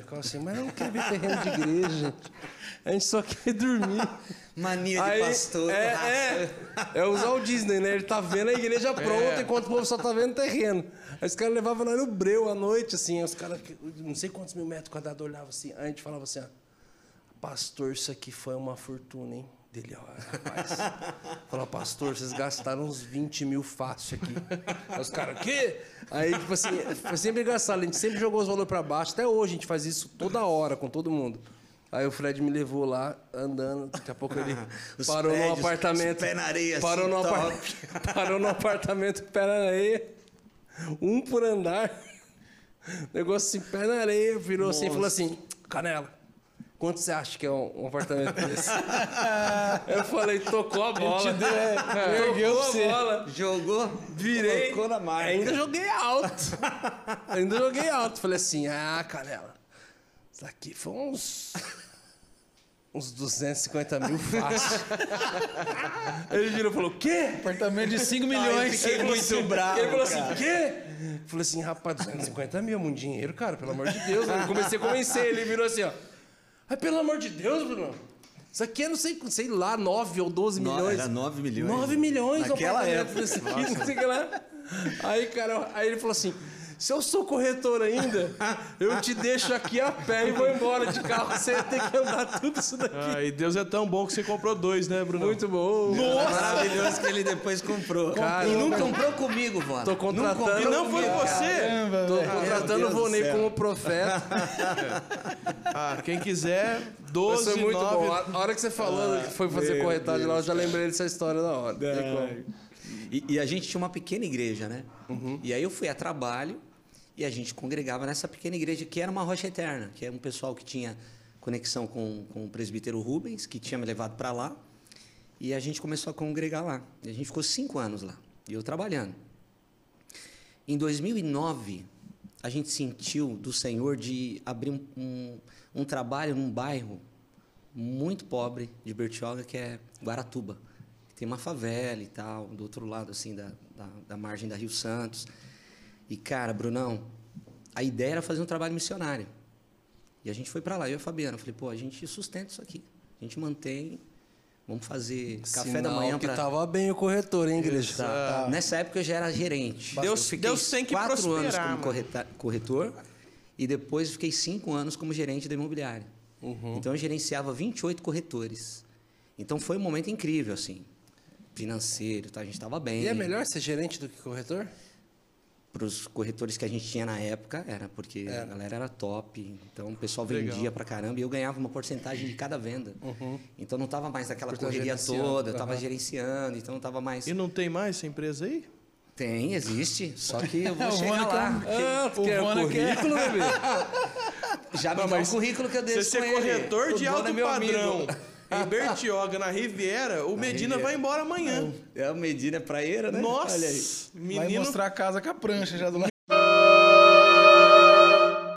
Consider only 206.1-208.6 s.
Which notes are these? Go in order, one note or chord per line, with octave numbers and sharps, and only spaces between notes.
F3 G3 D5 D#5